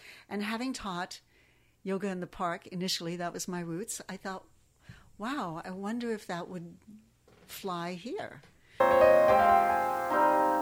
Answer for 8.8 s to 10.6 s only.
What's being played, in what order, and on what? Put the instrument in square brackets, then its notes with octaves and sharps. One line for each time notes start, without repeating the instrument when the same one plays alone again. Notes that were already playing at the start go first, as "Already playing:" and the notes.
Already playing: [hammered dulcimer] A#2 F3 G#3 C4 [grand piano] C5 C#5
[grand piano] C#5
D#5
[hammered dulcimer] F3 G#3 C4 G4 [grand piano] G5
[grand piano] F5
G5
G#5
[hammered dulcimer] G3 C4 D#4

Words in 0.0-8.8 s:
And having taught yoga in the park initially, that was my roots, I thought, wow, I wonder if that would fly here.